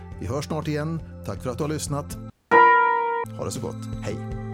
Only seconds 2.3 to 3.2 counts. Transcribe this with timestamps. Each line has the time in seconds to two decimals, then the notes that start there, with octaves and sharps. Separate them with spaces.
2.51 A#4 B5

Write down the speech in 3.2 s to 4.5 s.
Ha det så gott. Hej!